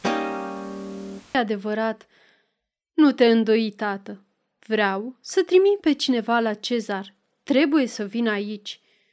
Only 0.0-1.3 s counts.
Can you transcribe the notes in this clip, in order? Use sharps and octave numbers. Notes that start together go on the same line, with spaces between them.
G3 A#3 C#4 D#4 G4